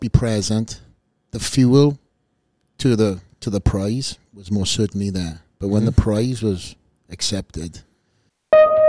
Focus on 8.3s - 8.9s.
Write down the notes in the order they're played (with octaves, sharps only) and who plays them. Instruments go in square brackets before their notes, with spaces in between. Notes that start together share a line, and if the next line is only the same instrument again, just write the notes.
[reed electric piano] D#5